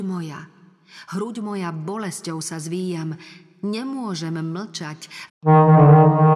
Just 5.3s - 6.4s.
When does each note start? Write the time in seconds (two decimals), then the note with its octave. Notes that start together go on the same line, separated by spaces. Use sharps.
5.46 D#3
5.67 D#3
5.77 D3
5.88 D#3
6.09 D#3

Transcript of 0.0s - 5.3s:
moja, hruď moja bolesťou sa zvíjam, nemôžem mlčať,